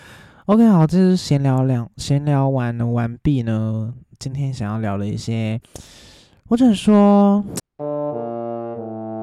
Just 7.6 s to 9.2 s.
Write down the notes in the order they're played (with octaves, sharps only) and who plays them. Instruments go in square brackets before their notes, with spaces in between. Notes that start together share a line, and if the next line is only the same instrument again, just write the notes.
[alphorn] D3
A#2
A2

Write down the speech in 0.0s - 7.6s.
OK，好，这是闲聊两闲聊完了完毕呢，今天想要聊的一些。或者说